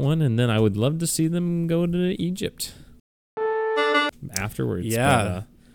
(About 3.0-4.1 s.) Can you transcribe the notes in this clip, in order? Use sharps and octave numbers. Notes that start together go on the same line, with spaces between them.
A4
D4
D4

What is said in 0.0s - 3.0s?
one. And then I would love to see them go to Egypt